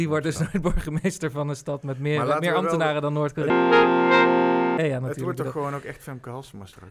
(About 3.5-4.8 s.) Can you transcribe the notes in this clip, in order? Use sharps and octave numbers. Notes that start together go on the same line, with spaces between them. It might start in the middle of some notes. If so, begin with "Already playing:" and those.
Already playing: C3 F3 A#3
G#4 A#4
A#4 C5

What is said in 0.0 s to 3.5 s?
Die wordt dus nooit burgemeester van een stad met meer, meer wel- ambtenaren dan Noord-Korea